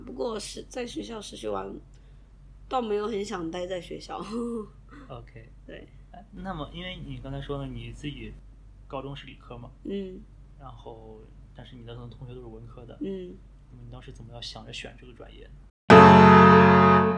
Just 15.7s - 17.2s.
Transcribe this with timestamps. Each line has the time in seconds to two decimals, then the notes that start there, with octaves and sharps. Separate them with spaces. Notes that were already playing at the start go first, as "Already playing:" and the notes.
15.90 F#2 C#3 A3 A4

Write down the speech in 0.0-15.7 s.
不过是在学校实习完，倒没有很想待在学校。OK，对，哎那么因为你刚才说了你自己 高中是理科嘛，嗯然后但是你的同学都是文科的，嗯，那么你当时怎么要想着选这个专业呢？